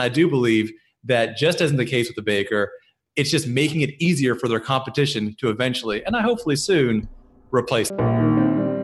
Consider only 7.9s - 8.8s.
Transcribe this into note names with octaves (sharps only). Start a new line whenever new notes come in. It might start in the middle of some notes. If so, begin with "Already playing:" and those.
Already playing: G3
A#1
D#3
C4
G3